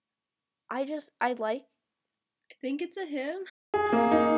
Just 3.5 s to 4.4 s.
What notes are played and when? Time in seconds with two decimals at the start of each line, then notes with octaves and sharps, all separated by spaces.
3.74 G#4
3.93 A#3
4.11 D#4